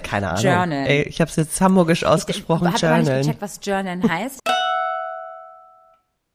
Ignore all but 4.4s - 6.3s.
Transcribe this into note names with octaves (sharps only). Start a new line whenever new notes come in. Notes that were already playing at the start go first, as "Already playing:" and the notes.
E5 F#5